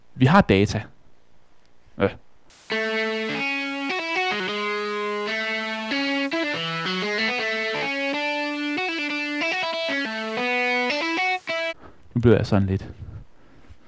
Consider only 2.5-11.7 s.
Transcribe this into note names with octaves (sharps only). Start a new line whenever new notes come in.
A3
D4
C#4
F#4
E4
F#4
G#3
F#3
G#3
A3
C#4
E4
D4
E3
F#3
G#3
A3
B3
A3
D4
C#4
D4
F#4
E4
D4
D4
E4
F#4
E4
E4
C#4
A3
B3
D4
E4
F#4
E4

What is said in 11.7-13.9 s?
nu bliver jeg sådan lidt